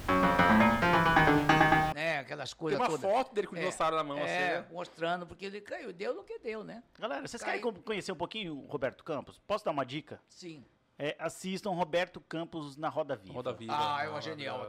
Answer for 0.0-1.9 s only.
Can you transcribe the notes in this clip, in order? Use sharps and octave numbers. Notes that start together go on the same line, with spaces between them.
F#2
F2
F2
A2
A#2
F3
E3
E3
D#3
D3
D#3
D#3
D#3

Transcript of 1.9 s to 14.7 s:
Né, aquelas Tem coisas uma todas. foto dele com o dinossauro na mão, é, assim, né? mostrando, porque ele caiu. Deu no que deu, né? Galera, vocês Caiu. querem co- conhecer um pouquinho o Roberto Campos? Posso dar uma dica? Sim. É, assistam Roberto Campos na Roda Viva. Roda Viva. Ah, é uma genial.